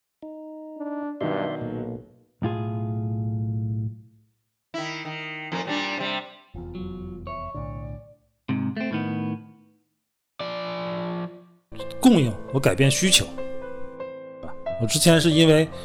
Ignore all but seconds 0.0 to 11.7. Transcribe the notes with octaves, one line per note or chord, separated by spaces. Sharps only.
D#4
D4
G2 B2 D#3 F#3 D5 E5 C6
B1 A#2 A#3
B1 A2 F4 G#4
D#3 E4
D#3
F2 A#2 A#3
A#2 G3 D4
C3 G3
F1 E2 F4
F#3
C#5 E5
B1 A2 D3 D5
G#2 C3
A3 C4
A2 D#3 B3
F3 D5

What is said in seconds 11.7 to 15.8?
供应我改变需求，啊，我之前是因为